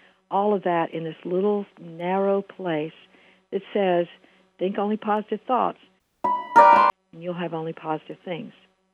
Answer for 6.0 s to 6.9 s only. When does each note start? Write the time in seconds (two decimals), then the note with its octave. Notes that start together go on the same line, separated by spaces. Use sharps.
6.24 B5
6.56 A#4 B4 D5 G5
6.73 A5 C6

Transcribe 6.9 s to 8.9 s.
and you'll have only positive things.